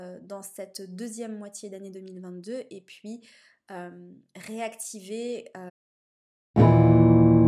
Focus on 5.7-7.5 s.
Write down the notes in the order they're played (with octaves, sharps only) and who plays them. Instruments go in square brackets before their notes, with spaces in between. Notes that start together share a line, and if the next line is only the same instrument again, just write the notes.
[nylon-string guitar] D#2 A#2 D3 E3